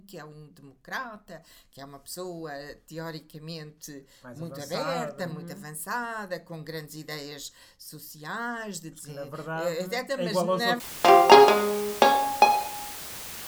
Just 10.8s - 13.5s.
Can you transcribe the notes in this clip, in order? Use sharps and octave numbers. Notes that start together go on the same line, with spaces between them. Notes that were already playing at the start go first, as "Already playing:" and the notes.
F3 G4
C#3 G#4 A#5
G#3
C#4
G#5